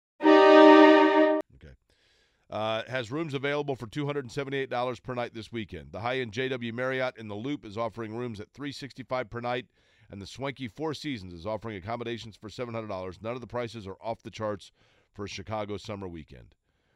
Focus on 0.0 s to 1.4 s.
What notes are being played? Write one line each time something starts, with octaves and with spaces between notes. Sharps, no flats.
D#4 G4 D5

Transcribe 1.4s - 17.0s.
Okay. Uh, has rooms available for $278 per night this weekend. The high-end JW Marriott in the Loop is offering rooms at 365 per night, and the swanky Four Seasons is offering accommodations for $700. None of the prices are off the charts for a Chicago summer weekend.